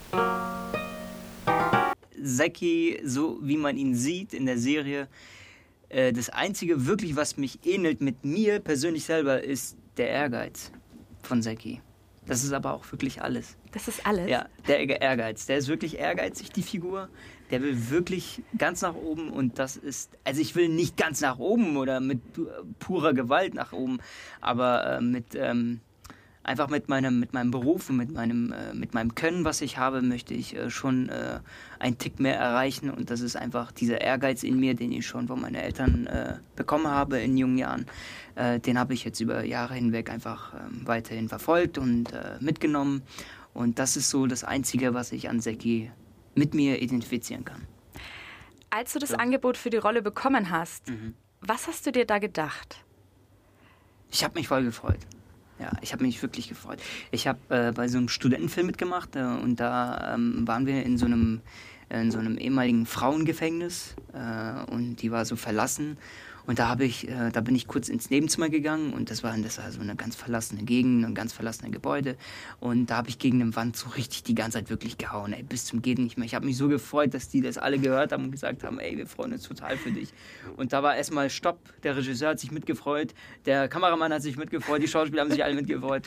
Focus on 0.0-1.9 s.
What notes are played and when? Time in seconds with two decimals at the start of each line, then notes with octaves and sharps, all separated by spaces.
0.13 F#3 A#3
0.74 D#5
1.47 E3 D#4 G4
1.60 F4
1.73 C#4 F#4 G4 A#4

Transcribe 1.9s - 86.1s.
Seki, so wie man ihn sieht in der Serie, äh, das Einzige wirklich, was mich ähnelt mit mir persönlich selber, ist der Ehrgeiz von Seki. Das ist aber auch wirklich alles. Das ist alles. Ja, der Ehrgeiz. Der ist wirklich ehrgeizig, die Figur. Der will wirklich ganz nach oben und das ist, also ich will nicht ganz nach oben oder mit pu- purer Gewalt nach oben, aber äh, mit, ähm, einfach mit meinem, mit meinem Beruf und mit meinem, äh, mit meinem Können, was ich habe, möchte ich äh, schon äh, einen Tick mehr erreichen und das ist einfach dieser Ehrgeiz in mir, den ich schon von meinen Eltern äh, bekommen habe in jungen Jahren. Äh, den habe ich jetzt über Jahre hinweg einfach ähm, weiterhin verfolgt und äh, mitgenommen und das ist so das Einzige, was ich an Seki mit mir identifizieren kann. Als du das Ja. Angebot für die Rolle bekommen hast, Mhm. was hast du dir da gedacht? Ich habe mich voll gefreut. Ja, ich habe mich wirklich gefreut. Ich habe äh, bei so einem Studentenfilm mitgemacht äh, und da ähm, waren wir in so einem in so einem ehemaligen Frauengefängnis äh, und die war so verlassen. Und da habe ich äh, da bin ich kurz ins Nebenzimmer gegangen und das war das war so eine ganz verlassene Gegend ein ganz verlassenes Gebäude. Und da habe ich gegen eine Wand so richtig die ganze Zeit wirklich gehauen ey bis zum geht nicht mehr. Ich habe mich so gefreut dass die das alle gehört haben und gesagt haben ey wir freuen uns total für dich. Und da war erstmal Stopp der Regisseur hat sich mitgefreut der Kameramann hat sich mitgefreut die Schauspieler haben sich alle mitgefreut.